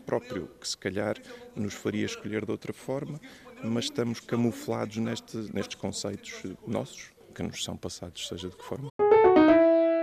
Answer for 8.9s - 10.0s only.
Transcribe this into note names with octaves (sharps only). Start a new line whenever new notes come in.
G#4
A4
F#4
D#4
E4